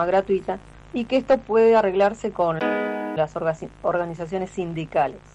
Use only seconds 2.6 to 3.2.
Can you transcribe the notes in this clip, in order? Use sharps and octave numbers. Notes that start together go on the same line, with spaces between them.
G#3 B3 D#4 A#4 E5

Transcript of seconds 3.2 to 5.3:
las orga- organizaciones sindicales.